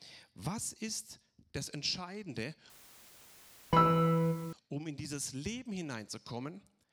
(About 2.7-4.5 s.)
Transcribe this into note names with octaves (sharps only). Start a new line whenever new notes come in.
E3 B5 E6